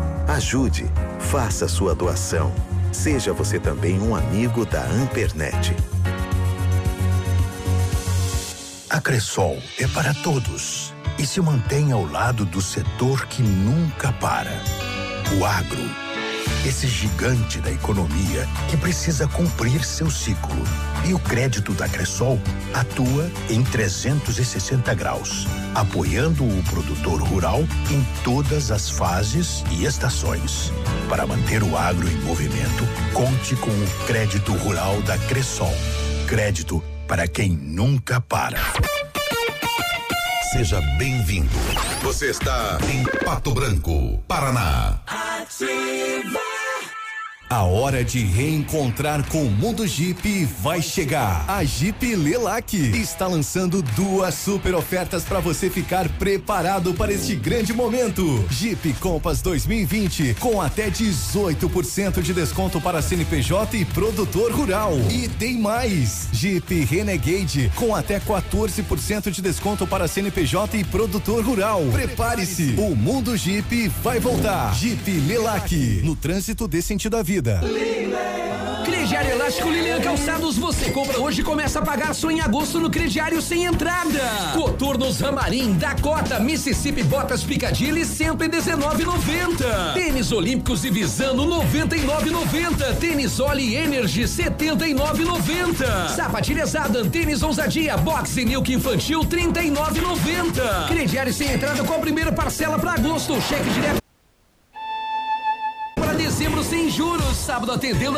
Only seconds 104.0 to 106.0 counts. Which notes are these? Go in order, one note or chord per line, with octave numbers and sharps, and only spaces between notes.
A5